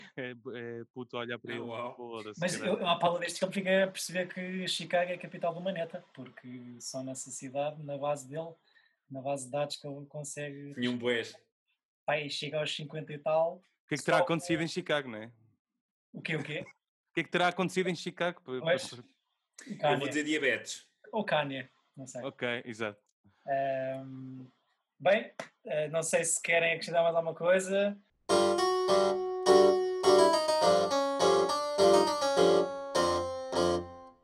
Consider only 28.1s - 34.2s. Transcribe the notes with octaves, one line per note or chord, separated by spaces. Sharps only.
G2 D3 G3 F4
F#4
G2 D3 G3
G2 D3 G3 F#4
G2 D3 G3 F#4
E4
D#4
D#4
G2 D3 F3 D4
C#4
G2 D3 F3 C#4
D4
G2 D3 F3 D4
D#4
D4
C#4
G2 D3 F3
F2 D3 F3 C4
F2 D3 F3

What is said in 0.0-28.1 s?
eh, eh, puto a olhar para ele. Mas eu, à pala deste filme fiquei a perceber que Chicago é a capital do planeta, porque só nessa cidade, na base dele, na base de dados que ele consegue, Tinha um boés. pai, chega aos 50 e tal. O que é que terá só- acontecido em Chicago, não é? O quê, o quê? O que é que terá acontecido em Chicago? O Eu vou dizer diabetes. Ou Kanye, não sei. Ok, exato. Ahm, bem, eh, não sei se querem acrescentar mais alguma coisa.